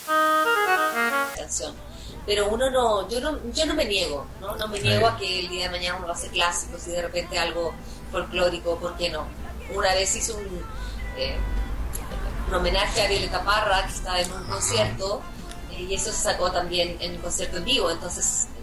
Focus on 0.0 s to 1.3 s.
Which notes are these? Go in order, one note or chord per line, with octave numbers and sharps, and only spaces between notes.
D#4
A#4
G#4
F#4
D#4
A#3
C#4